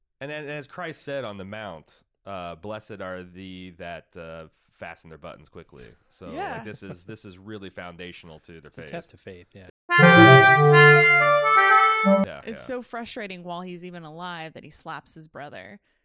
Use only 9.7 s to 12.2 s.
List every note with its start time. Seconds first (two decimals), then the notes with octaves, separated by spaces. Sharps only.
9.91 F4
9.98 D3
10.02 F3 G4
10.16 A2
10.26 C3
10.50 D3
10.73 F4
10.97 F5
11.21 D5
11.44 A4
11.57 G4
11.70 A4
12.06 G3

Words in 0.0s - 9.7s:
And, and as Christ said on the Mount, uh, "Blessed are the that uh, fasten their buttons quickly." So Yeah. like, this is this is really foundational to their It's a faith. test of faith. Yeah.